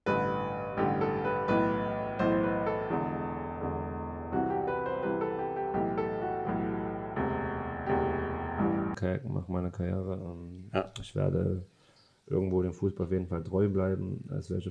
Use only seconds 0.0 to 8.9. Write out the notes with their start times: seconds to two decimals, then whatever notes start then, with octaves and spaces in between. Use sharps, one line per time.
0.06 A1 G2 D3 B4
0.77 A1 G2 D3 G4
1.01 A4
1.24 B4
1.48 B1 A2 E3 B4
2.19 B1 A2 E3 C5
2.32 C5
2.43 B4
2.66 A4
2.90 E1 E2 D3
3.61 E1 E2 D3
4.32 C2 C3 E3 F#4
4.50 G4
4.67 B4
4.86 C5
5.03 C2 C3 E3 B4
5.21 A4
5.39 G4
5.56 G4
5.74 B1 A2 E3 G4
5.98 A4
6.22 F#4
6.45 B1 A2 E3
7.16 E1 D2 C3
7.86 E1 D2 C3 G4
8.58 A1 G2 E3